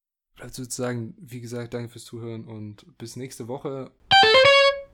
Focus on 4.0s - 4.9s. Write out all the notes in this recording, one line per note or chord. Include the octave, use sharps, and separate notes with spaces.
G5
A4
C5
C#5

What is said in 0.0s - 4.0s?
bleibt sozusagen, wie gesagt, danke fürs Zuhören und bis nächste Woche.